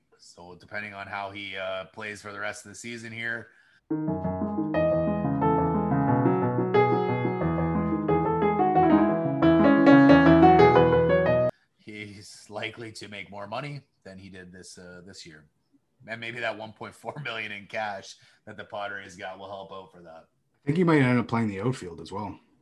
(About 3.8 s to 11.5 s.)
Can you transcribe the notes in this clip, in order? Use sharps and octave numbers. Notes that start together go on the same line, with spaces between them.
D#3
F#2
F#2
G#3
D#3
E2 D#5
E2
G#3
C#3
E2 A4
E2
G#3
C#3
B2
F#3
B2
F#3
B2 G#4
F#3
B2
F#3
E2
E2
G#3
D#3
E2 G#4
E2 A4
G#3 G#4
D#3 F#4
E2 F#4
E4
G#3 D#4
E4
E3
C#3
E2 E4
G#3 C#4
E3
C#4
C#3
E2 C#4
E2 E4
F#3 F#4
B2 G#4
E2 B4
E2 B4
F#3 C#5
B2 D#5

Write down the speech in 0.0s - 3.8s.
So depending on how he uh, plays for the rest of the season here,